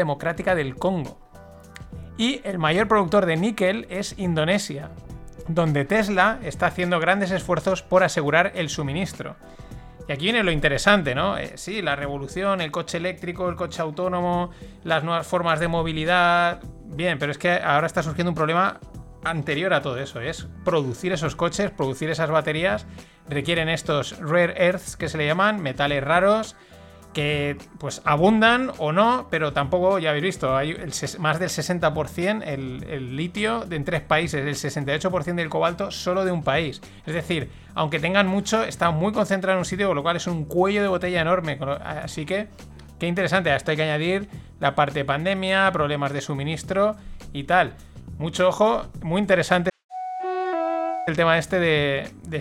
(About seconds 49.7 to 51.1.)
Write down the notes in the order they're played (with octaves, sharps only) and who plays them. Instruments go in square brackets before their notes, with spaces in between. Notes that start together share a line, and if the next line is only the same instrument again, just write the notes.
[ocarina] F#5
[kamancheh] F#4
E4